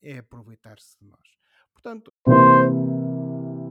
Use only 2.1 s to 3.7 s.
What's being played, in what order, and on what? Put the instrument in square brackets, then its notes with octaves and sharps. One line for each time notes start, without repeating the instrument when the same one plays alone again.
[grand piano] C3 E3 A#3 E4 [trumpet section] C5